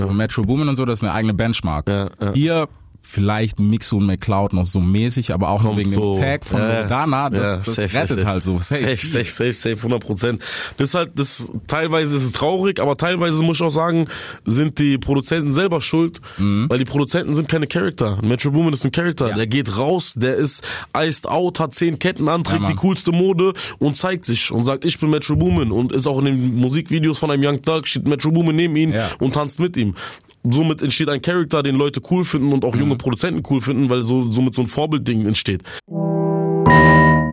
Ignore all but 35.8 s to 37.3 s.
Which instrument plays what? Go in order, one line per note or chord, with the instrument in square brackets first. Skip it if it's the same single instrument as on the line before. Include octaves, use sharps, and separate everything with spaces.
[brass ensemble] E3 G3
[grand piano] D#2 [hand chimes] B5 A#6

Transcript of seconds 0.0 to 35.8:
So Metro Boomin und so, das ist eine eigene Benchmark. Ja, ja. Hier vielleicht Mixo und McCloud noch so mäßig, aber auch nur Kommt wegen so. dem Tag von Ja, Dana, das, ja, das safe, safe, rettet safe. halt so. Safe, safe, safe, safe, 100 Prozent. Das ist halt, das, teilweise ist es traurig, aber teilweise muss ich auch sagen, sind die Produzenten selber schuld, weil die Produzenten sind keine Charakter. Metro Boomin ist ein Charakter. Mhm. Ja. Der geht raus, der ist iced out, hat zehn Ketten an, trägt die coolste Mode und zeigt sich und sagt, ich bin Metro Boomin und ist auch in den Musikvideos von einem Young Thug, steht Metro Boomin neben ihn und tanzt mit ihm. Somit entsteht ein Charakter, den Leute cool finden und auch Mhm. junge Produzenten cool finden, weil so somit so ein Vorbildding entsteht.